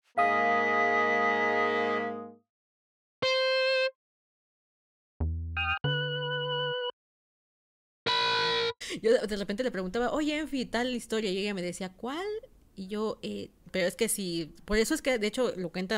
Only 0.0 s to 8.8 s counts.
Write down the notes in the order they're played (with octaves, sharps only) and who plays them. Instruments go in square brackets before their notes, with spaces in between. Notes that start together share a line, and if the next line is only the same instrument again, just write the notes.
[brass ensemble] G#2 G#3 A#3 [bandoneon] G#4 D#5 [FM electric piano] F5 D#6 [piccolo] B6
[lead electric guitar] C5
[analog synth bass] E2
[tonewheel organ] G5 D#6 F6
[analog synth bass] D3 [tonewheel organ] B4 F#6
[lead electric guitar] A#4 B5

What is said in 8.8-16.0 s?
Yo de repente le preguntaba, oye Enfi, tal historia, y ella me decía, ¿cuál? Y yo, eh, pero es que sí, por eso es que de hecho lo cuenta